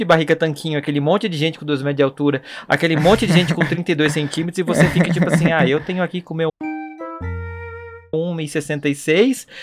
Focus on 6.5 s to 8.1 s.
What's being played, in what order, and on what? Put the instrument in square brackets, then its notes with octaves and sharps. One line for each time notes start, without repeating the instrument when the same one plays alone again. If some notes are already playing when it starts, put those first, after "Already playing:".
[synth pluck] D#4 D7 [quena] G5
[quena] E4 [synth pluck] C5 B6
[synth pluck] F2 A5 B6 [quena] A#4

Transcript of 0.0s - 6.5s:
barriga tanquinho, aquele monte de gente com 2 metros de altura, aquele monte de gente com 32 centímetros e você fica tipo assim, ah, eu tenho aqui com o meu